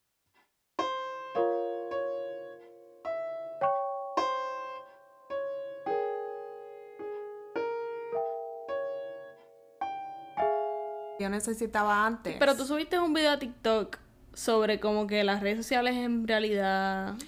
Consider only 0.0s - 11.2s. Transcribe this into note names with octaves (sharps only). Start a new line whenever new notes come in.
C5
F4 A#4 C#5 F5
C#5
E5
C#5 G5 C#6
C5
C#5
G#4 A#4 C#5 G5
G#4
A#4
A#4 E5 G5
C#5
G5
G#4 E5 F5 G#5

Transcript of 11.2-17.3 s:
yo necesitaba antes. Pero tú subiste un video a TikTok sobre como que las redes sociales en realidad...